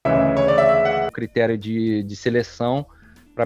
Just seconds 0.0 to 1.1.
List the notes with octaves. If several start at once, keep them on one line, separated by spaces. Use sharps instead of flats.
D2 C#3 E3 G#3 C#4 E5
C#5
D5
E5
E5
F#5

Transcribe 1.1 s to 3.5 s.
critério de, de seleção para